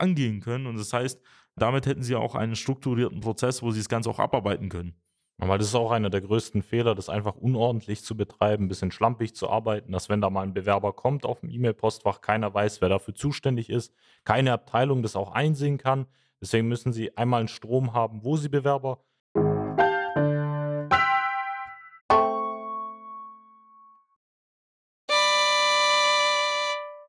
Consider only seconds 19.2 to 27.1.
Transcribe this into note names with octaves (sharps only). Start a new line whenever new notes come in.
G#1 G#3
G4 F5 A5 G6
D3 D4
G5 C6 E6 F#6 B6 F7
A3 C4 C#6
D5 B5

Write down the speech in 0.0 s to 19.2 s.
angehen können. Und das heißt, damit hätten sie auch einen strukturierten Prozess, wo sie das Ganze auch abarbeiten können. Aber das ist auch einer der größten Fehler, das einfach unordentlich zu betreiben, ein bisschen schlampig zu arbeiten, dass wenn da mal ein Bewerber kommt auf dem E-Mail-Postfach, keiner weiß, wer dafür zuständig ist, keine Abteilung das auch einsehen kann. Deswegen müssen sie einmal einen Strom haben, wo sie Bewerber